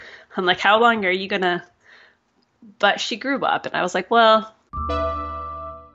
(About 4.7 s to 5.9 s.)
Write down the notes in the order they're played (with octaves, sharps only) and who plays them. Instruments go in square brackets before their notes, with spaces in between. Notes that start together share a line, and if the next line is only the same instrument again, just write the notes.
[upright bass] D#2 B2 [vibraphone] D6 E6
[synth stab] D4 B4 E5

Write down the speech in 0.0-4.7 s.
I'm like, how long are you going to? But she grew up, and I was like, well,